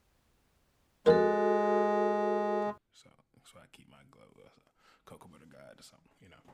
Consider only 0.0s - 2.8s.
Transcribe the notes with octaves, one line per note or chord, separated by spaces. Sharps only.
F2 G#3 A#3 F#4 A4 A#4